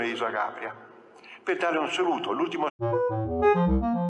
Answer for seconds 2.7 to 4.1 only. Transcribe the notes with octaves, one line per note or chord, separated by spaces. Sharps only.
A#2
B4
A2
E2
G#4
F3
C2
A#3
F3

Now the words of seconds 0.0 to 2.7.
di Zagabria per dare un saluto, l'ultimo